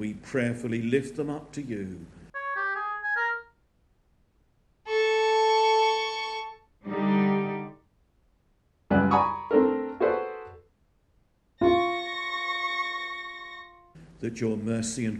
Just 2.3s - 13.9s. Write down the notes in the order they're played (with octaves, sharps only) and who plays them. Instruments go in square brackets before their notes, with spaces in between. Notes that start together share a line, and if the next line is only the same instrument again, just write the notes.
[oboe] C#5
G4
G#4
G#5
A#4
[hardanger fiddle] A4 C#6
[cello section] D3 G3 D#4 G4 D5
[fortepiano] C#2 F#2 G3 B4 D5 F#6
D5 G#5 A#5 B5 C#6 D#6
A3 C4 D4 A4 A#4
F#4 G#4 A4 B4 C5 D5
[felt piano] F4 [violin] C#6 A#6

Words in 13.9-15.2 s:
that your mercy and